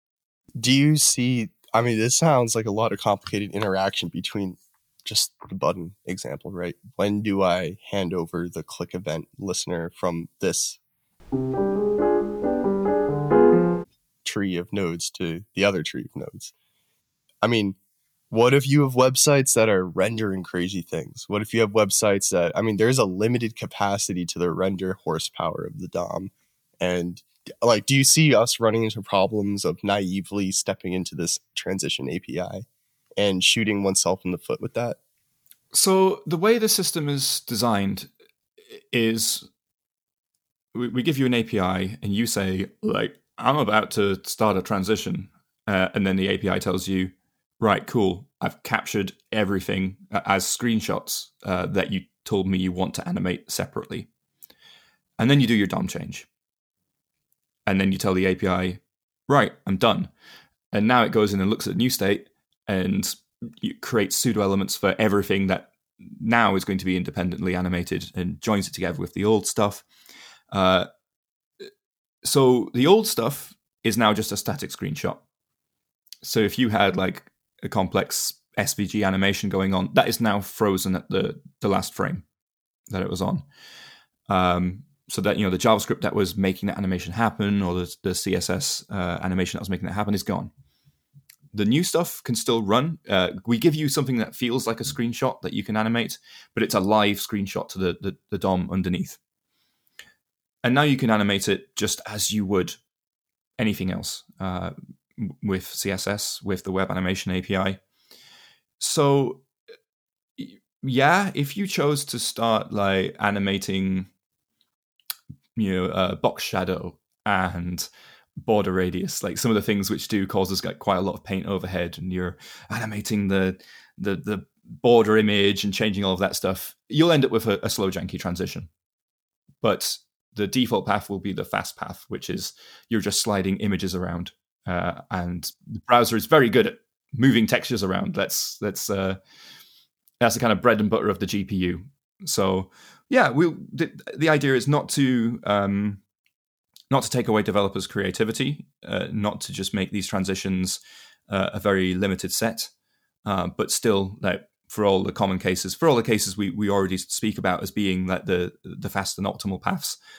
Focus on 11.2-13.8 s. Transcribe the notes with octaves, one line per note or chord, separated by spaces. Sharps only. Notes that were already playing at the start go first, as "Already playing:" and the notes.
C3
G3 D4 G4
G#3
D4 F4 G#4
G#3
B3 D4 G4
G3
D4 G#4
D3
G#3 B3 F4 G#4
F3